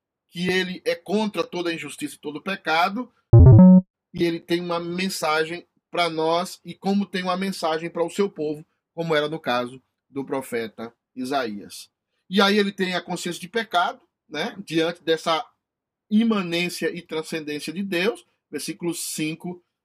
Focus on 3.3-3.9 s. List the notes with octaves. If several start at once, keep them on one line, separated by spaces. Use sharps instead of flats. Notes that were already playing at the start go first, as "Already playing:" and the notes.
A#2
F2
C3
A2
F#3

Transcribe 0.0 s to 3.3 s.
que ele é contra toda injustiça e todo pecado,